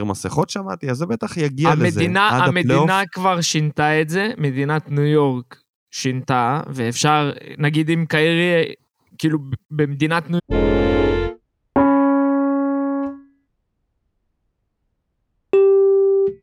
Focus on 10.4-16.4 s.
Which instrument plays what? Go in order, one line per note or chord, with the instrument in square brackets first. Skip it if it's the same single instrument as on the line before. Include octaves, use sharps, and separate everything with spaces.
[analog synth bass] F1 [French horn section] G#2 G#3 C#4 [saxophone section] A#3 F4 A4
[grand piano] C#4 B5
[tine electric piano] G4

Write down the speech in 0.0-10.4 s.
מסכות שמעתי, אז זה בטח יגיע המדינה, לזה. המדינה הפלייאוף. כבר שינתה את זה, מדינת ניו יורק שינתה, ואפשר, נגיד אם קיירי, כאילו במדינת ניו